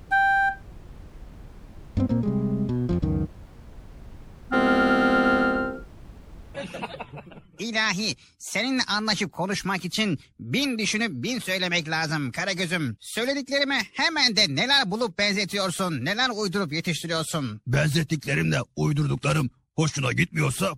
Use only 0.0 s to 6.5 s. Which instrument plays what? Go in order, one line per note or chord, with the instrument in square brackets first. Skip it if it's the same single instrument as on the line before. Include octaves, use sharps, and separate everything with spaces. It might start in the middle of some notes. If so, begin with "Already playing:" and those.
[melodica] G5
[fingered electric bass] G2 B3 C4
A#2 A#3 C4
C3 G3 G#3
B2
F2 A2 F3
C#2 F#2 D#3
[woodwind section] C2 F3 G#3 B3 C4 F6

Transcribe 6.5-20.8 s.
İlahi seninle anlaşıp konuşmak için bin düşünüp bin söylemek lazım Karagöz'üm. Söylediklerime hemen de neler bulup benzetiyorsun, neler uydurup yetiştiriyorsun. Benzettiklerimle uydurduklarım hoşuna gitmiyorsa